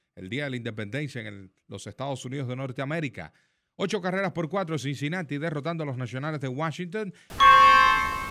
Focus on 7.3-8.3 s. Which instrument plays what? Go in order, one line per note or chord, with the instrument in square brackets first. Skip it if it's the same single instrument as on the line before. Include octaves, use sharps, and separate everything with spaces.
[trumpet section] C4 A4 C5 [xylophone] C#6